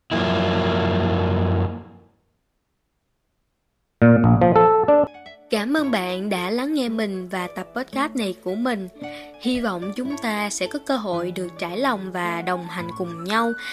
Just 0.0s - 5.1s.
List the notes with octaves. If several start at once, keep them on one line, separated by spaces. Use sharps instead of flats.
F#2 F3 F#3 A#3 E4
A#2
A#1
F3
A4
D4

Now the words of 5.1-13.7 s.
Cảm ơn bạn đã lắng nghe mình và tập podcast này của mình. Hy vọng chúng ta sẽ có cơ hội được trải lòng và đồng hành cùng nhau